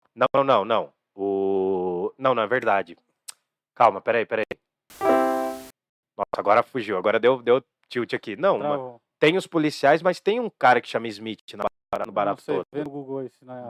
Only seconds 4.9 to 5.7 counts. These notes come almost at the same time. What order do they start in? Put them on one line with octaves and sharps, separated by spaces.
G4 E4 C4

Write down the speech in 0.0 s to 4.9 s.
Não, não, não, não. O... Não, não é verdade. Calma, peraí, peraí.